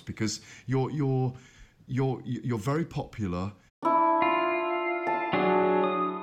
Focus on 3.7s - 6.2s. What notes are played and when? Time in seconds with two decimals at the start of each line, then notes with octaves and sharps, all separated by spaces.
3.82 D4 E4
4.22 F4
5.07 A5
5.33 F#3 D4 G#4
5.84 D#6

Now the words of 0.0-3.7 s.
Because you're you're you're you're very popular